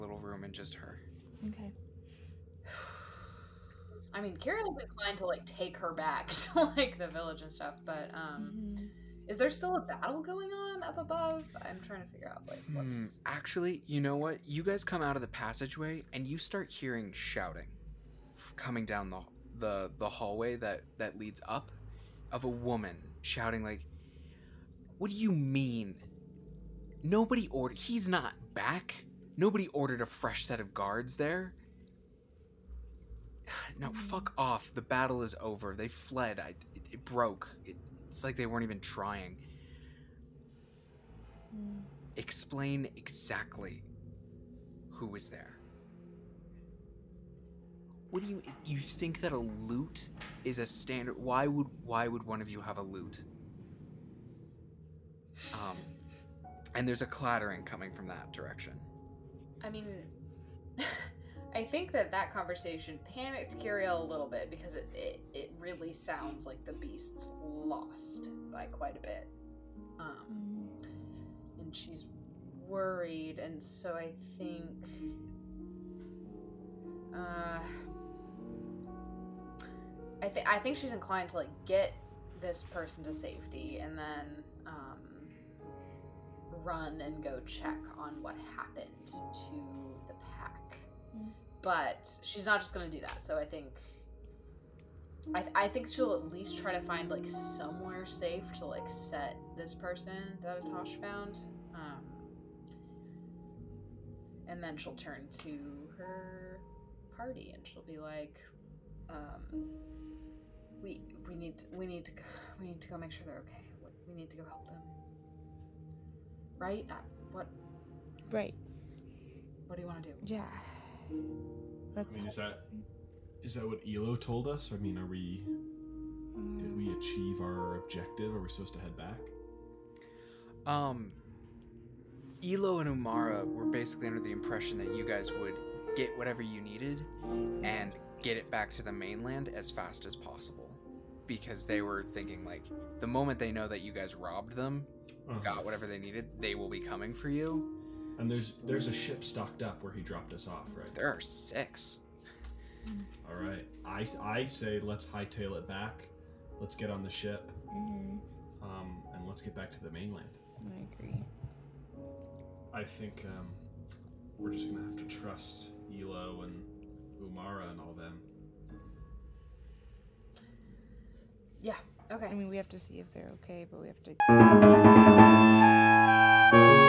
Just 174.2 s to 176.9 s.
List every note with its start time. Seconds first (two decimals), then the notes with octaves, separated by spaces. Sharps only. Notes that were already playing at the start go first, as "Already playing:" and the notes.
Already playing: G#5
174.29 A#2
174.40 A2
174.51 G#2
174.62 G#2
174.73 G#2 A5
174.84 A2
174.96 A2
175.06 G#2
175.18 A2 A5
175.63 G#5
176.07 G5
176.52 A#2 C#5
176.68 C#3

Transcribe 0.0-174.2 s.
little room and just her. Okay. I mean, Kiriel's inclined to like take her back to like the village and stuff, but um, Mhm. is there still a battle going on up above? I'm trying to figure out like what's. Hmm, Actually, you know what? You guys come out of the passageway and you start hearing shouting f- coming down the the the hallway that that leads up of a woman shouting like What do you mean? Nobody ordered He's not back. Nobody ordered a fresh set of guards there. No, fuck off. The battle is over. They fled. I, it, it broke. It, it's like they weren't even trying. Mm. explain exactly who was there. What do you you think that a lute is a standard? Why would why would one of you have a lute? Um, and there's a clattering coming from that direction. I mean, I think that that conversation panicked Kiriel a little bit because it, it, it really sounds like the beast's lost by quite a bit. Um, and she's worried, and so I think. Uh, I think I think she's inclined to like get this person to safety and then um, run and go check on what happened to the pack. Mm. But she's not just gonna do that. So I think I, th- I think she'll at least try to find like somewhere safe to like set this person that Atosh found. Um, and then she'll turn to her party and she'll be like, um, "We we need to, we need to go, we need to go make sure they're okay. We- We need to go help them." Right? Uh, what Right. what do you want to do? Yeah. I Let's. mean, is that is that what Elo told us? I mean, are we did we achieve our objective? Are we supposed to head back? Um, Elo and Umara were basically under the impression that you guys would get whatever you needed and get it back to the mainland as fast as possible. Because they were thinking, like, the moment they know that you guys robbed them, Uh-huh. got whatever they needed, they will be coming for you. And there's there's a ship stocked up where he dropped us off, right? There are six. All right. I I say let's hightail it back. Let's get on the ship, hmm um, and let's get back to the mainland. I agree. I think um, we're just gonna have to trust Elo and Umara and all them. Yeah. Okay. I mean, we have to see if they're okay, but we have to